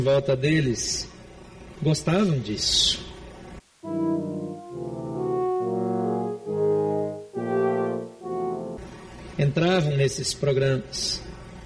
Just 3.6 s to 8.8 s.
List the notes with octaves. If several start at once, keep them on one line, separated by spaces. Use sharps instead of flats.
G2 D#3 F#3 E4
F4
D2 C3 E3
F#4
A#2 F#3 A#3
G#4
G#2 D#3 G#3 G#4
A#2 F3 A3 G4
E2 C3 F3 A3 F#4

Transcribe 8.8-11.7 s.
Entravam nesses programas.